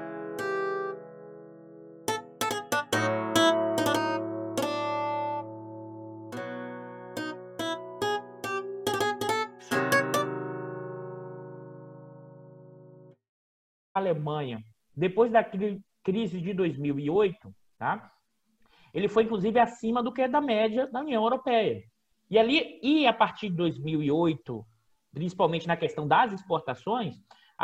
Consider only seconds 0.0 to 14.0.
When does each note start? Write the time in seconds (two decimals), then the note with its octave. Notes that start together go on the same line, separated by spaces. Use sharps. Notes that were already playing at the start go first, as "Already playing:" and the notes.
Already playing: C#3 E3 G#3
0.39 G4
2.08 A4
2.41 A4
2.51 G#4
2.72 D4
2.92 A2 F#3 D#4
3.36 E4
3.78 D#4
3.86 D4
3.94 D#4
4.57 C#4
4.62 D4
6.32 B2 F#3
7.17 D#4
7.59 E4
8.02 G#4
8.44 G4
8.87 G#4
8.94 G4
9.00 G#4
9.21 G#4
9.29 A4
9.71 C3 D#3 F#3 G#4
9.92 C#5
10.14 D5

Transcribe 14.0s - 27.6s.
Alemanha depois da crise de 2008, tá? Ele foi inclusive acima do que é da média da União Europeia. E ali, e a partir de 2008, principalmente na questão das exportações, a